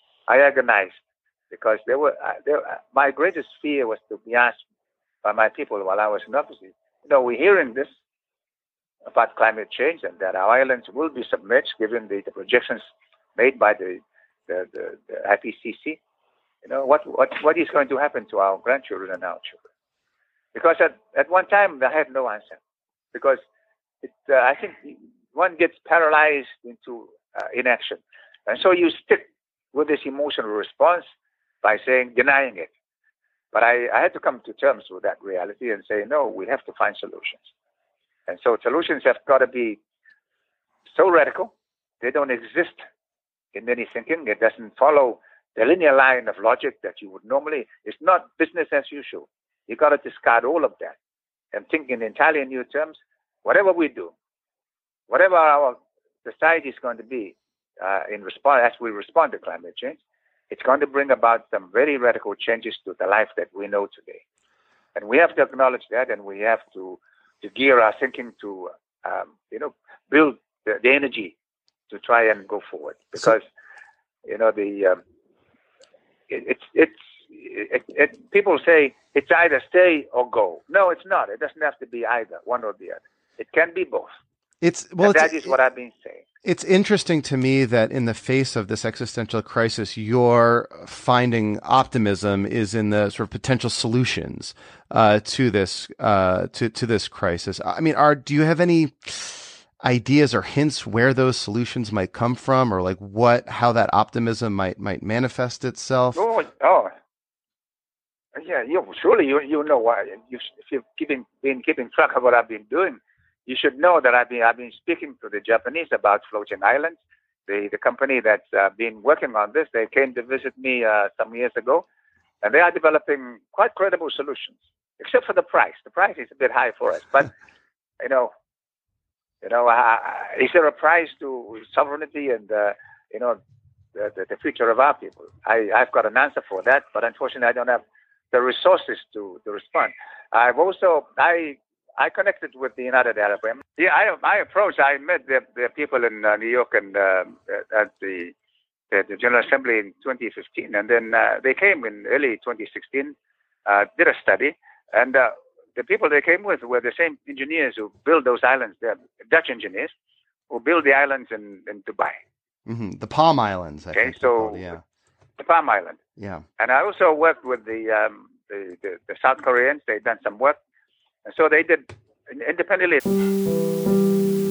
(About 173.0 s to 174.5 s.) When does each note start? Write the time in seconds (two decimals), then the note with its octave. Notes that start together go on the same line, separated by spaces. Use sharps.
173.05 G3
173.46 E3
173.86 G3